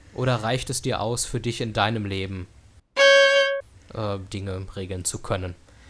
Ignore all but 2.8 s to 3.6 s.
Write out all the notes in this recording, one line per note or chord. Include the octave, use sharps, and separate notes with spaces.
C#5 G6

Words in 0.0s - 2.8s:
Oder reicht es dir aus, für dich in deinem Leben